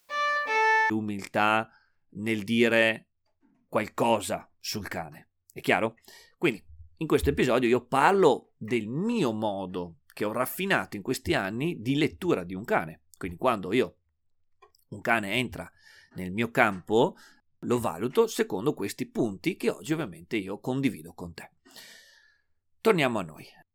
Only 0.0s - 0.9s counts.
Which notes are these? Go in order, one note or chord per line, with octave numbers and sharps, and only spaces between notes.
D5
A4